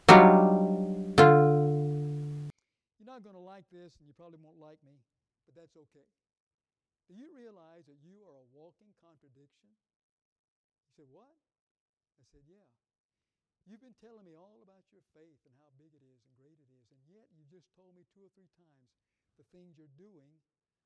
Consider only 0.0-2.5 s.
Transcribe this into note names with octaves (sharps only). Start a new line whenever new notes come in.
F#3 G3 D4 D#4 F4
D3 F4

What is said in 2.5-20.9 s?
You're not going to like this, and you probably won't like me, but that's okay. Do you realize that you are a walking contradiction? He said, What? I said, Yeah. You've been telling me all about your faith and how big it is and great it is, and yet you just told me two or three times the things you're doing,